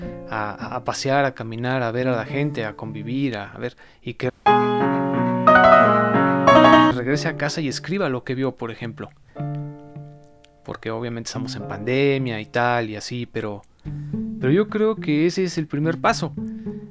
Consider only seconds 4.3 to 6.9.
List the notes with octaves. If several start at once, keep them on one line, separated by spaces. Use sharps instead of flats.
B2 G#3 G#4 G#5
C#3 F#3
B2 F#3
B2 F#3 D#5 D#6
F#5 F#6
E5 E6
D#5 D#6
A#2
G#3
C#3 F#3
B2 F#3 C#5 C#6
D#4 D#5
C#4 C#5
D#4 D#5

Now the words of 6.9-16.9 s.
regrese a casa y escriba lo que vio, por ejemplo. Porque obviamente estamos en pandemia y tal y así, pero, pero yo creo que ese es el primer paso.